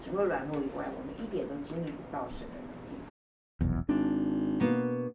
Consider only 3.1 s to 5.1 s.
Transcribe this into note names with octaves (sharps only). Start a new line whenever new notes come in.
F1 B1 E2
G#1 D4
B2 A#3 B3